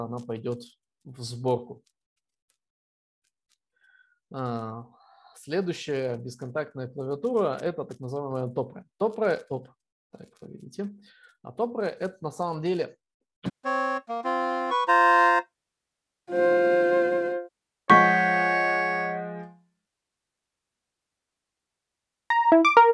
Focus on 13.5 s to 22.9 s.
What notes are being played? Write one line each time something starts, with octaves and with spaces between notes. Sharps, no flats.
C4 C#5
A#3
C4 F4
B4 C#6
F4 C5 A#5
F4 C5
F3 G#3 C#5 F#5 C#6 G6 B6
A#5
E4
D6
A#4